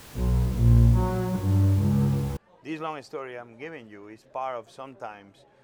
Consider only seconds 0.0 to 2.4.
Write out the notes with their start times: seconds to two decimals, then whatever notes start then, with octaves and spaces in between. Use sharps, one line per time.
0.16 B1
0.54 A#1
0.96 F#3
1.38 G2
1.80 C#2